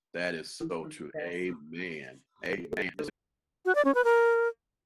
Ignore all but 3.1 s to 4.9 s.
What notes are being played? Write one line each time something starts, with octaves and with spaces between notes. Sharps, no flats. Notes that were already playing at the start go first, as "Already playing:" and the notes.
F#4
D5
C#4
B4
A#4